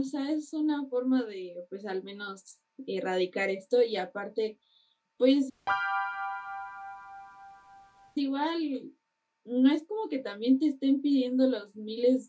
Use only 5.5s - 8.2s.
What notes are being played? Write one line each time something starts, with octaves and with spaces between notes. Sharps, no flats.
G5 B5 D6 F6 G6